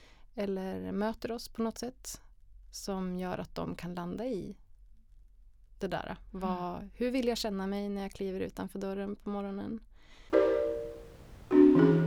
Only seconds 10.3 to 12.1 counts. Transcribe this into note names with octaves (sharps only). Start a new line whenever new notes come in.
E4 G4 A#4 C5 D5
C4 D4 F#4
E3 C#4 E4 G#4